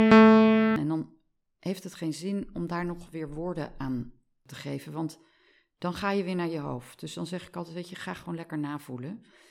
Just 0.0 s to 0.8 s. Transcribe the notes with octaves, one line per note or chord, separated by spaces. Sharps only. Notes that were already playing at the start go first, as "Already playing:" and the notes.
Already playing: A3
A3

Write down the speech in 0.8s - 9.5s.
En dan heeft het geen zin om daar nog weer woorden aan te geven. Want dan ga je weer naar je hoofd. Dus dan zeg ik altijd, weet je, ga gewoon lekker navoelen.